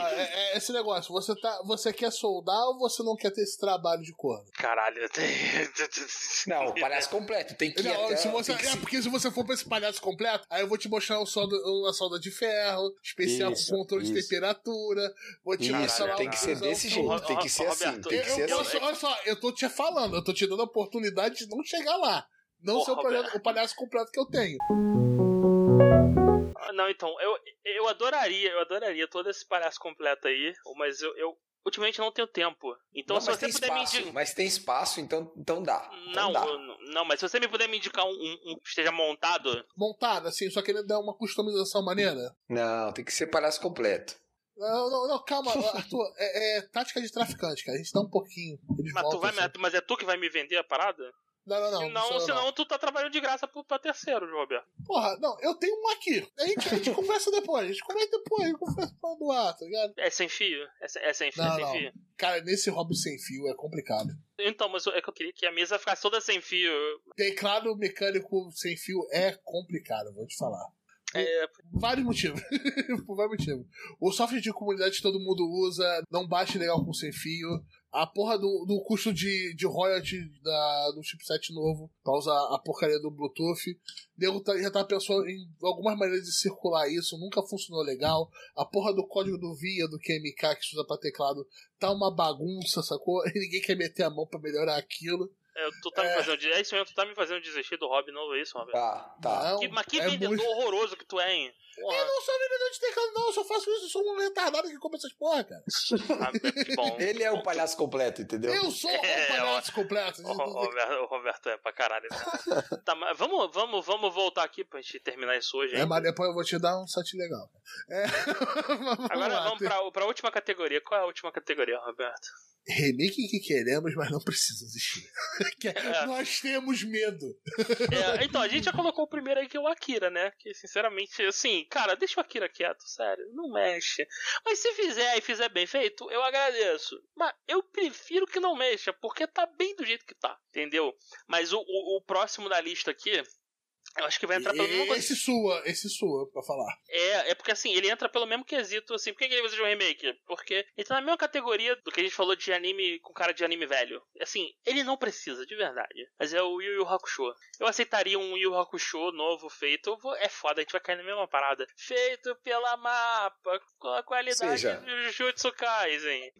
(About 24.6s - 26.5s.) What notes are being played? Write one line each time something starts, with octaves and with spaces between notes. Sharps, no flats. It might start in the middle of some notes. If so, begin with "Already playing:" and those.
Already playing: G#5
G#3
B2
F#3
F#3
B2
C#5
E2 E5
E2 F#4
G#4